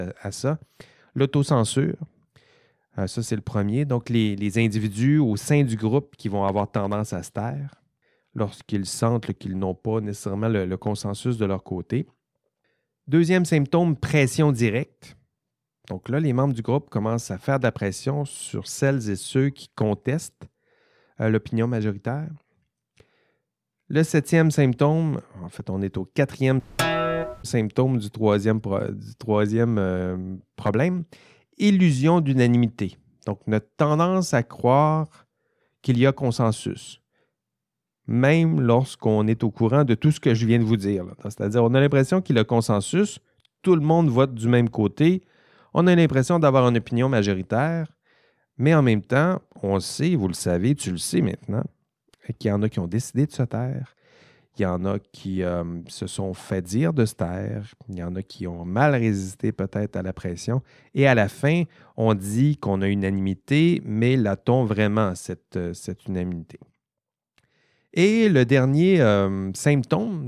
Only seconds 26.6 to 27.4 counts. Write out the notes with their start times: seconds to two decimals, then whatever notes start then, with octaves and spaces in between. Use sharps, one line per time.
26.79 E3 F#4 D#5 B5